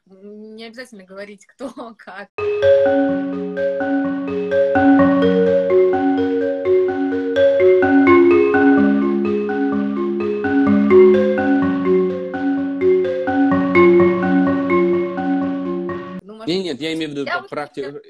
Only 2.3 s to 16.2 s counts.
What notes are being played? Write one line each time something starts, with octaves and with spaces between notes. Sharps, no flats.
G#4
C#5
C#4
F#3
G#4
C#5
C#4
F#3
G#4
C#5
C#4
F#3
A#4
C#5
F#4
C#4
A#4
C#5
F#4
C#4
A#4
C#5
F#4
C#4
F4
G#4
C#4
G#3
F4
G#4
C#4
G#3
F4
G#4
C#4
G#3
F#4
C5
C#4
F#3
F#4
C5
C#4
F#3
F#4
C5
C#4
F#3
F4
F#3
C#4
F#3
F4
F#3
C#4
F#3
F4
F#3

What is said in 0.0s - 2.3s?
Не обязательно говорить, кто, как.